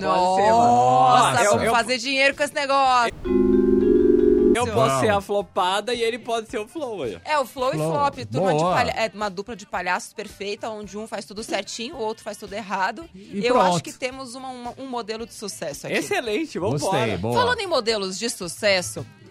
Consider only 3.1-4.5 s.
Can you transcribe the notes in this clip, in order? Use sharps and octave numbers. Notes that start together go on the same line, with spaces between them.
G#3 C4 F4 F#4
G4
B3 D4 F4 F#4 G#4
F#4
G4
F#4 G#4
G#3 B3 D4 F4